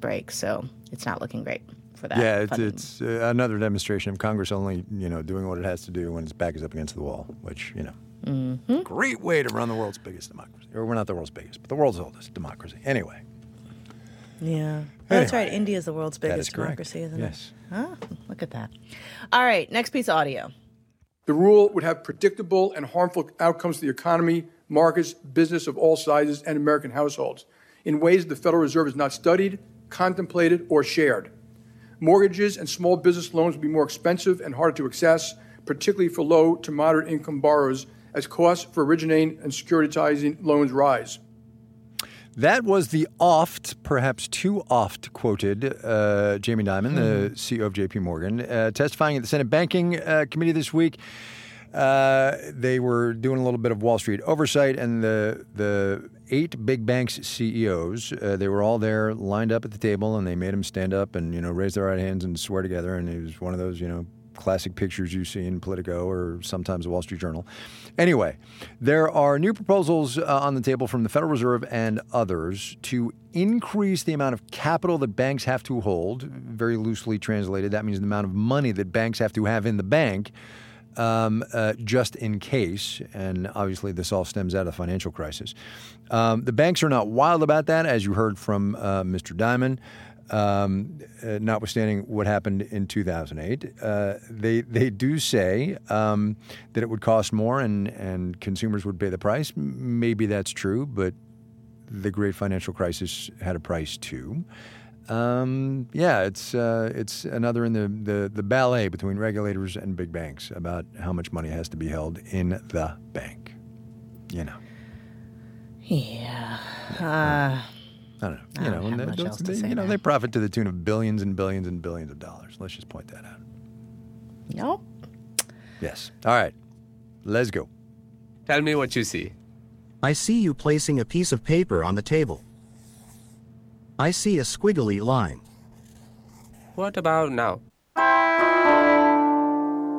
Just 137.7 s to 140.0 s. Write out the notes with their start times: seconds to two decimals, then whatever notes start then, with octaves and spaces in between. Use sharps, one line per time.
137.97 E4 C5 G5
138.38 E3 F4 D#5
138.65 D3 D4